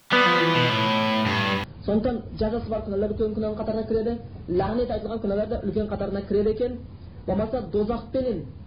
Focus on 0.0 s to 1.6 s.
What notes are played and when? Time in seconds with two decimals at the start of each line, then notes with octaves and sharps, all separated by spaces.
0.12 G3 B3
0.27 F3
0.41 E3
0.55 B2
0.69 A2
1.26 G2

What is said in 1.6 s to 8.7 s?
сондықтан жазасы бар күнәлар үлкен күнәнің қатарына кіреді лағнет айтылған күнәлар да үлкен қатарына кіреді екен болмаса дозақпенен